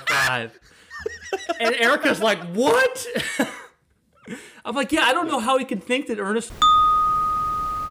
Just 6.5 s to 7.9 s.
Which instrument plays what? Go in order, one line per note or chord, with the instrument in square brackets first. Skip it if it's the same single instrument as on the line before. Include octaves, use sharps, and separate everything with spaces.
[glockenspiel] D#6